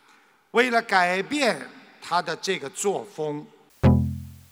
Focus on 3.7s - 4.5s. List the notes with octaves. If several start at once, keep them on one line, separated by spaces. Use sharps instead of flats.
F2 C3 G#3 B3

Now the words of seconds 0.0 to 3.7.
为了改变他的这个作风、